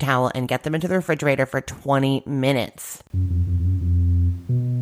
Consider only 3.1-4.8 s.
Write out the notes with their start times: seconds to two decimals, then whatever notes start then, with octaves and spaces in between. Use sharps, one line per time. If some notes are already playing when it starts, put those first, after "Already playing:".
3.13 F#2
3.30 F2
3.47 F2
3.60 F2
3.64 F#2
3.81 F2
4.49 B2